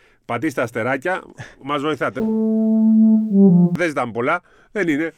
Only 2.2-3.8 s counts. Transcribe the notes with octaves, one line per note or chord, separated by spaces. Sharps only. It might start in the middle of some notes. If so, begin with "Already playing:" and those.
Already playing: A3
G3
F3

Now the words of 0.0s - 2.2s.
Πατήστε αστεράκια. Μας βοηθάτε.